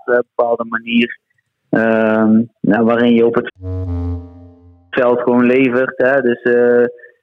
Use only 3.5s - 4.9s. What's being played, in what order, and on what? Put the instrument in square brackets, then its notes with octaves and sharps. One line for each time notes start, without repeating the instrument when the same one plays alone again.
[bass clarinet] F#2
F2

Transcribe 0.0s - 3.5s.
Op een bepaalde manier. Nou, waarin je op het